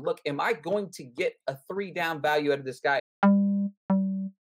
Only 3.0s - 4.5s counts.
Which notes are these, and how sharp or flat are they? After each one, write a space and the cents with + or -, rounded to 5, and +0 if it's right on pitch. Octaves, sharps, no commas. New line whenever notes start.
G3 +30
G3 -30